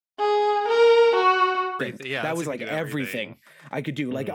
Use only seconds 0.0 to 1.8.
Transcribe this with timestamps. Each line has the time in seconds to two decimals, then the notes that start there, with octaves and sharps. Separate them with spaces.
0.19 G#4
0.68 A#4
1.16 F#4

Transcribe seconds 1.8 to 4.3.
everything yeah that was like you do everything. I could do. Like Mhm.